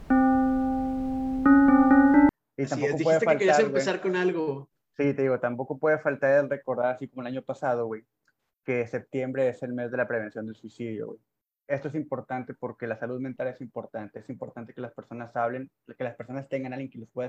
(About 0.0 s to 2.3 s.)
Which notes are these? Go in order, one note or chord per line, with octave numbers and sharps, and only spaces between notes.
C4
C#4
C4
C#4
D4